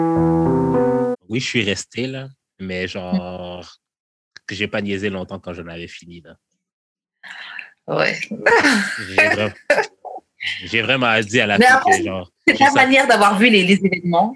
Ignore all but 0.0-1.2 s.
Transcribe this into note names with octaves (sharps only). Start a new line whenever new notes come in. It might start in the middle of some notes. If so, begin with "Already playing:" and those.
Already playing: E3
E2
C3
B3